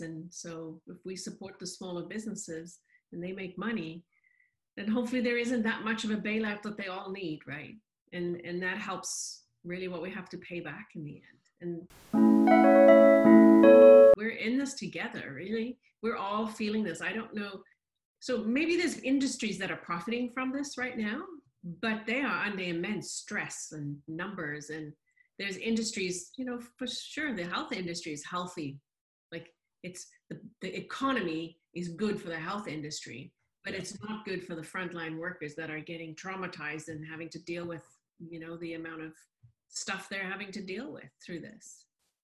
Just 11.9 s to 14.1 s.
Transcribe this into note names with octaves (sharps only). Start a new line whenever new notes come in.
A3 C#4 E4
F#5
A3 C#4 E4 E5
C#5
C#5
A3 C#4 E4 E5
A3 C#4 E4
B3 A4 C#5
C#5